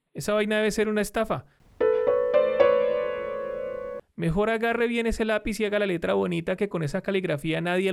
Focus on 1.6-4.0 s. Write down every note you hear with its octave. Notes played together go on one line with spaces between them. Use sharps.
A4 B4
B4 C#5
C5 D5
B4 C#5